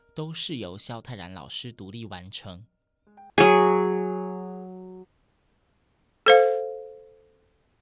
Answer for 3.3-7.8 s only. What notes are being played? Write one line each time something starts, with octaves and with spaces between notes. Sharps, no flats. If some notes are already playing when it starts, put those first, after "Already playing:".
F#3 G#4
A4 C5 F5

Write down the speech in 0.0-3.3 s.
都是由萧泰然老师独立完成。